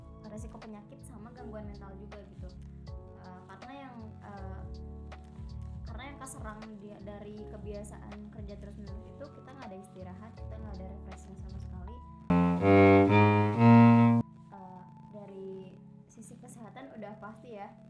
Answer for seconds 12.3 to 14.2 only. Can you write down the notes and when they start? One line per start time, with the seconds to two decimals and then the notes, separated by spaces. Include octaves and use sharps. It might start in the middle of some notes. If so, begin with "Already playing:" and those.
Already playing: F2
12.61 G2
13.09 G#2
13.57 A#2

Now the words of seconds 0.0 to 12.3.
resiko penyakit sama gangguan mental juga gitu Eh, karena yang eh, karena yang keserang dia dari kebiasaan kerja terus menerus itu kita nggak ada istirahat kita nggak ada refreshing sama sekali.